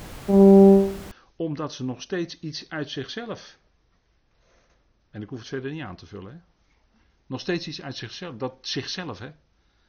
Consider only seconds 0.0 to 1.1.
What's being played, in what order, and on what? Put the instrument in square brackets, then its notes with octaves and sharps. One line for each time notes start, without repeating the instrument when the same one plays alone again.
[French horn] G3